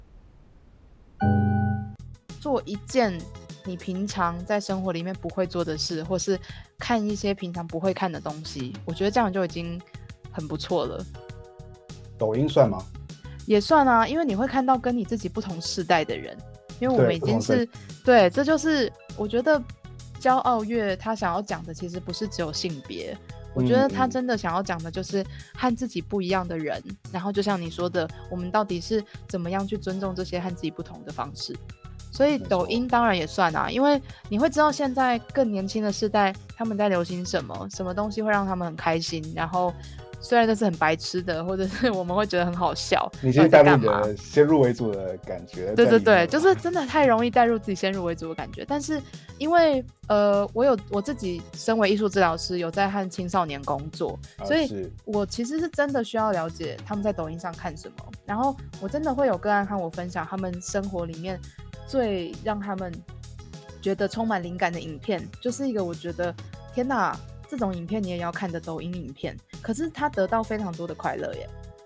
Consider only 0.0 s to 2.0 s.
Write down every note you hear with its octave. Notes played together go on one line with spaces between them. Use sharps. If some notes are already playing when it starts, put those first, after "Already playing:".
G2 B2 G#3 G5 F#6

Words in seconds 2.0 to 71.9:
做一件你平常在生活里面不会做的事，或是看一些平常不会看的东西。我觉得这样就已经很不错了。抖音算吗？也算啊，因为你会看到跟你自己不同世代的人，因为我们已经是对，这就是我觉得骄傲月他想要讲的，其实不是只有性别，我觉得他嗯真的想要讲的就是和自己不一样的人，然后就像你说的，我们到底是怎么样去尊重这些和自己不同的方式。所以抖音当然也算啊，因为你会知道现在更年轻的世代他们在流行什么，什么东西会让他们很开心，然后虽然这是很白痴的，或者是我们会觉得很好笑，你其实带入你？的先入为主的感觉。对对对，就是真的太容易带入自己先入为主的感觉。但是因为呃，我有我自己身为艺术治疗师，有在和青少年工作，啊所以我其实是真的需要了解他们在抖音上看什么，然后我真的会有个案和我分享他们生活里面最让他们觉得充满灵感的影片，就是一个我觉得天哪，这种影片你也要看的抖音影片，可是他得到非常多的快乐耶。